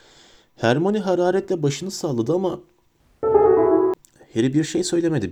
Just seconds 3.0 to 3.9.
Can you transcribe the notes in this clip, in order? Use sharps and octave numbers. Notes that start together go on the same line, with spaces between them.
A4
G#4
F#4
E4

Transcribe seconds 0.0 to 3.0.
Hermione hararetle başını salladı ama